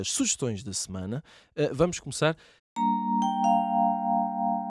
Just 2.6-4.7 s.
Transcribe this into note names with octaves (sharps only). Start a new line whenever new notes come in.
G3 A#3 D4 A#5
G5
F5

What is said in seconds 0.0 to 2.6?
as sugestões da semana. Uh, vamos começar